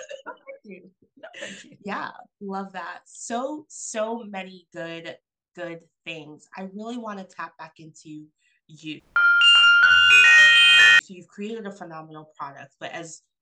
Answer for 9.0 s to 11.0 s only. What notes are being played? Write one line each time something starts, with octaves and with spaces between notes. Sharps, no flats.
F6
F7
F6
F#6
D#7
A#6
G7
G7
A6